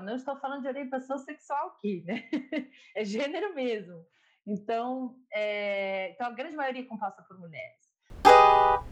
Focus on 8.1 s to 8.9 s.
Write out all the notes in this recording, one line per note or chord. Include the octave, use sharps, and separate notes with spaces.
G4 G#4 B4 D#5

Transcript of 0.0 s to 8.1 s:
não estou falando de orientação sexual aqui, né? é gênero mesmo. Então, é... então, a grande maioria é composta por mulheres.